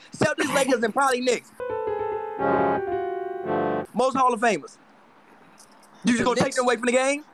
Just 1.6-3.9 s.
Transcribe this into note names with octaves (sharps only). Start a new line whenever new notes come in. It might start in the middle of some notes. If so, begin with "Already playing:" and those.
Already playing: B4 C5
A4
G#4
A4
G#4
F#2 C#3 F3 G#3 C#4 G4
F#4
G4
G4
F4
F#4
G2 D3 F3 A3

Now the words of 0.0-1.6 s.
Celtics, Lakers, and probably Knicks.